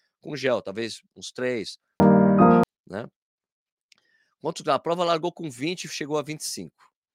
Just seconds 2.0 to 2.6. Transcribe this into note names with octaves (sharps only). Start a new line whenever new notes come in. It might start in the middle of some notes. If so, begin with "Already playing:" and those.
Already playing: G2 D#3 A#3
F3 A#3 D#6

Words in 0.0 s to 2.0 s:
com gel, talvez uns três,